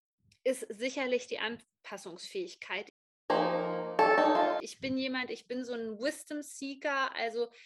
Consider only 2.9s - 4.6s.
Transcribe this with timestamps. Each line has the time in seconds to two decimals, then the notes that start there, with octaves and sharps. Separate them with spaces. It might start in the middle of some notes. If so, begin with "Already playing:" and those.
3.30 F3 A#3 D#4
3.99 A4
4.18 D#4
4.35 F4